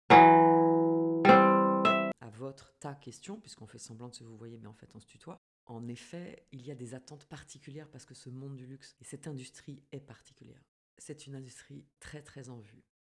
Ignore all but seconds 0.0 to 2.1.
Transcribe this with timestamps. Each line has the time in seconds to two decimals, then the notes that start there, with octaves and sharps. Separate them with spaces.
0.10 E3 F#3
1.25 G3 C4
1.85 E5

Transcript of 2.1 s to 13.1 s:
votre, ta question, puisqu'on fait semblant de se vous voyez, mais en fait on se tutoie, En effet, il y a des attentes particulières parce que ce monde du luxe et cette industrie est particulière. C'est une industrie très très en vue.